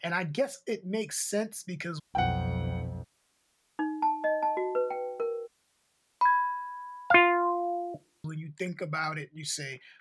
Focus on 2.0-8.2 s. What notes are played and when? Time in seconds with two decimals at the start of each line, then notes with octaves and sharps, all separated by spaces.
2.15 B1 F2 F#5 G5
3.79 D#4
4.02 A5
4.24 D#5
4.43 A5
4.57 F#4
4.75 B4
4.90 G5
5.20 A#4
6.21 B5 G#6
7.10 F4 F5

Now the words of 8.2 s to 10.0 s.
when you think about it, you say